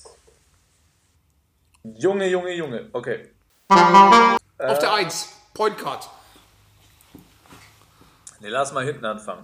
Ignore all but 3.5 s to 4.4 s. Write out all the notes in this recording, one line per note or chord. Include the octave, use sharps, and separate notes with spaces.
G3
F3
G3
A#3